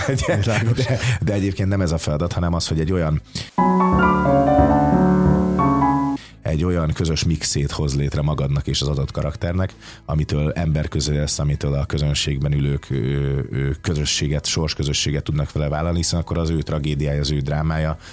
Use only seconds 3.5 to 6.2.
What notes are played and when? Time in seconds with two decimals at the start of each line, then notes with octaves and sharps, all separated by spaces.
3.58 F#3 G#5 B5
3.80 A5 C#6
3.92 D2
3.99 F6
4.03 B5 D6
4.25 C#3 C#5 F5
4.47 D5 F#5
4.58 D2
4.70 F#5 A5
4.92 F#3
5.25 D2
5.58 C#3 A5 C#6
5.81 G#5 B5